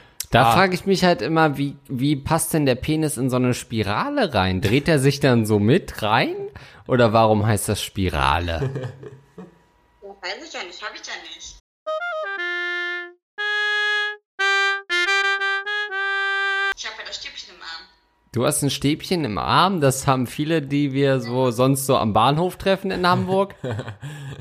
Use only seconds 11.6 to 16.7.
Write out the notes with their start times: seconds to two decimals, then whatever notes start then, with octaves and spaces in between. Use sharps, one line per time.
11.87 D#5
12.00 F5
12.13 D#5
12.25 G4
12.38 F4
13.39 G#4
14.40 G4
14.90 F4
15.07 G4
15.23 G4
15.40 G4
15.66 G#4
15.91 G4